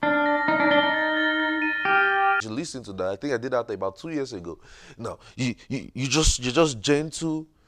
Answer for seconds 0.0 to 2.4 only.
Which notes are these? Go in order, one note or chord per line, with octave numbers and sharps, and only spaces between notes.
D4 F6
A#6
D#4 A#6
D4
D4 G7
D#4
A6
A6
A6
D#7
G4 F6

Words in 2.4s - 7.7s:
should listen to that. I think I did that about two years ago. Now you, you, you just you're just gentle.